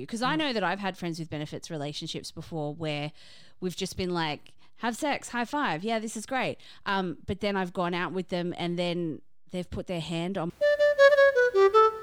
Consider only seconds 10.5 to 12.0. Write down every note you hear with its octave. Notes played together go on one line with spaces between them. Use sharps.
D5
D5
C#5
D5
C#5
B4
G4
A4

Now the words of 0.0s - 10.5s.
Because I mm. know that I've had friends with benefits relationships before where we've just been like, have sex, high five. Yeah, this is great. Um, but then I've gone out with them and then they've put their hand on